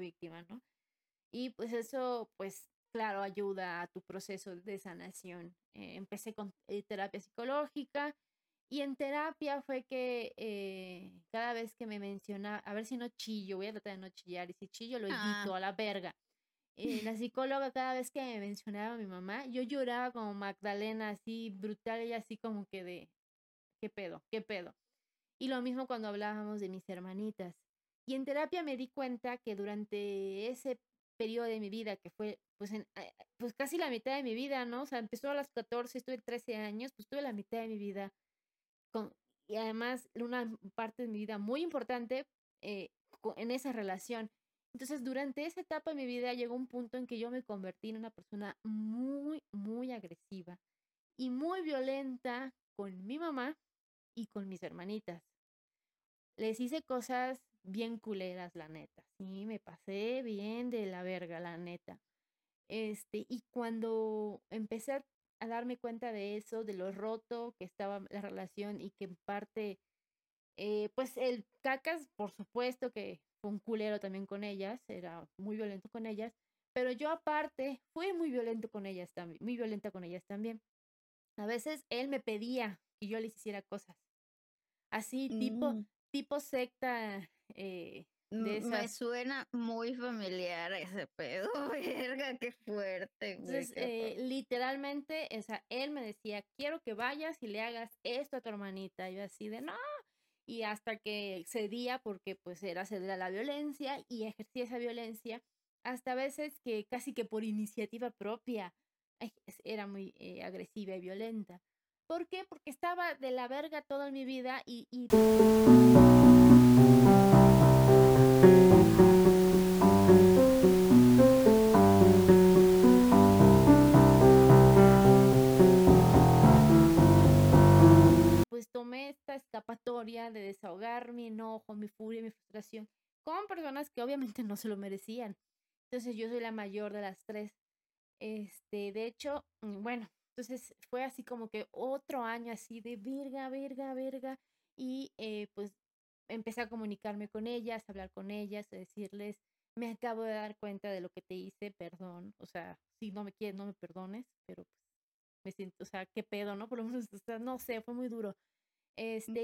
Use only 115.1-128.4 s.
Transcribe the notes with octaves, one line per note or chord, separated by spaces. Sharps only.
A3
A3
B2
B1
B2
B2
C3
G3
C2
C2
C3
C3
F#3
A1
F#3
F#3
F#3
G2
F#3
C4
F#3
B2
C4
A3
G2
F#3
F#3
F#3
B3
G2
C2
D4
C2
C3
C2
G3
C3
C3
F#3
E1
E1
D2
E3
G1
G1
G1
E3
G1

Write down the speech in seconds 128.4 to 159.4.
pues tomé esta escapatoria de desahogar mi enojo, mi furia, mi frustración con personas que obviamente no se lo merecían. Entonces yo soy la mayor de las tres. Este, de hecho, mm, bueno, entonces fue así como que otro año así de virga, virga, virga. Y eh, pues empecé a comunicarme con ellas, a hablar con ellas, a decirles, me acabo de dar cuenta de lo que te hice, perdón. O sea, si no me quieres, no me perdones, pero pues me siento, o sea, qué pedo, ¿no? Por lo menos, o sea, no sé, fue muy duro. Este,